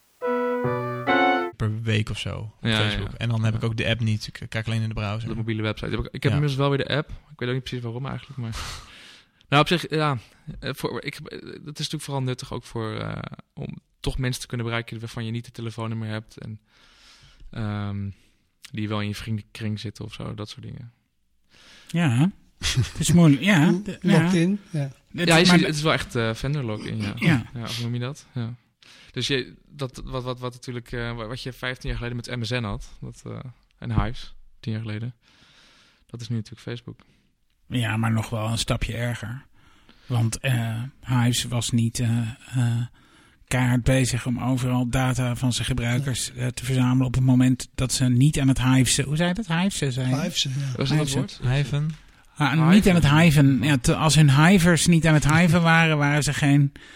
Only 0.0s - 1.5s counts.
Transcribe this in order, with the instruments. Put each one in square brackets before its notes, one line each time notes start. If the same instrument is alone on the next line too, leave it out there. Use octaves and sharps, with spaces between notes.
[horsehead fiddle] B3 E5 [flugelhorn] B4
[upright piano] B2 [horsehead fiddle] D5
[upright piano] C4 B6 [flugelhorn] C#4 [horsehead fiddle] F4 A4 [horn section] F#5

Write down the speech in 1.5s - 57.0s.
per week of zo op Ja, Facebook. ja. En dan heb ik ook de app niet. Ik kijk alleen in de browser. de mobiele website. Ik heb, ik heb inmiddels wel weer de app. Ik weet ook niet precies waarom eigenlijk, maar... nou, op zich, ja. eh, Voor, ik, het is natuurlijk vooral nuttig ook voor... eh, om toch mensen te kunnen bereiken waarvan je niet de telefoonnummer hebt. En ehm, die wel in je vriendenkring zitten of zo. Dat soort dingen. Ja, het is moeilijk. Ja, de- ja. Ja. Het- ja, je maar- ziet- het is wel echt eh vendor login, ja. Ja. ja. Of hoe noem je dat? Ja. Dus je, dat, wat, wat, wat natuurlijk... eh, wat je 15 jaar geleden met MSN had. Dat, eh, en Hives, 10 jaar geleden. Dat is nu natuurlijk Facebook. Ja, maar nog wel een stapje erger. Want eh Hives was niet eh, eh, keihard bezig om overal data van zijn gebruikers eh, te verzamelen op het moment dat ze niet aan het Hives... Hoe zei je dat? Hives zijn? Hives, ja. Was dat woord? Hyven. Ah, Hiven. niet aan het hiven. Ja, te- als hun hivers niet aan het hiven waren, waren ze geen